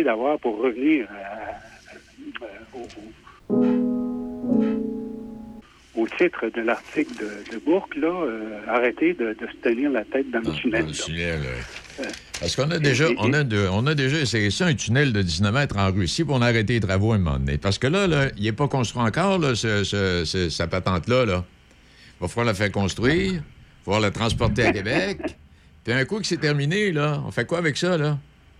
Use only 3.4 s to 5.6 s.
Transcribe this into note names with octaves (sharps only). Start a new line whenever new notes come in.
G#3 B3
B3
A3 C#4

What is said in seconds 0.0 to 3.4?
d'avoir, pour revenir au,